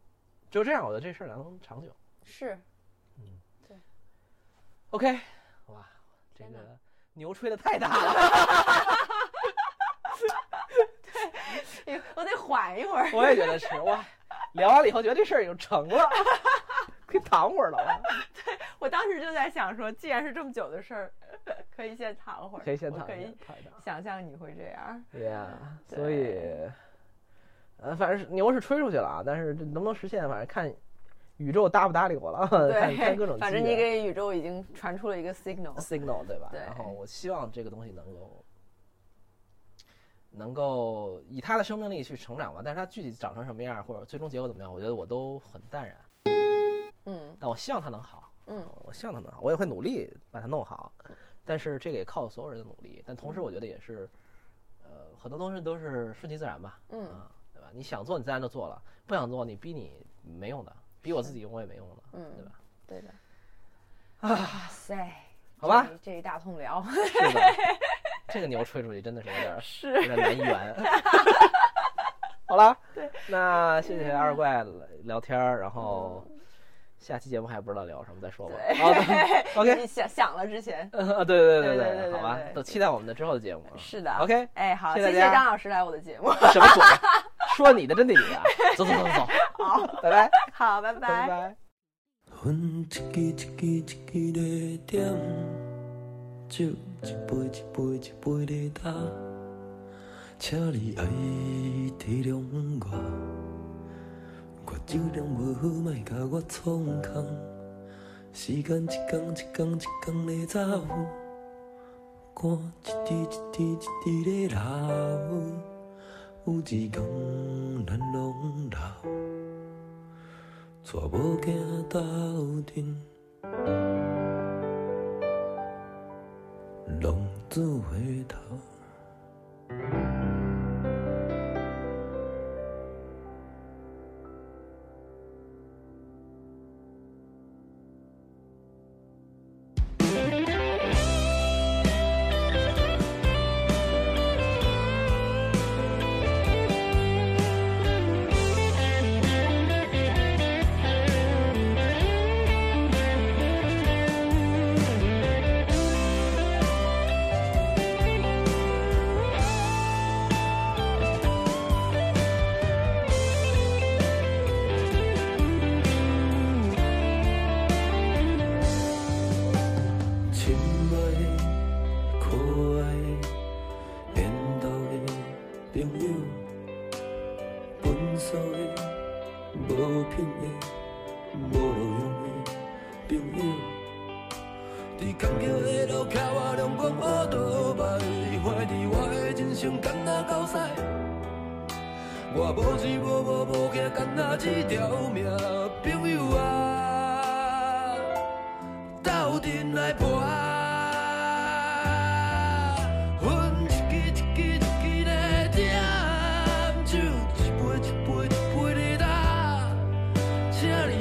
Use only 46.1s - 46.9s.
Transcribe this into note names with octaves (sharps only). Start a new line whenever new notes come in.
G#4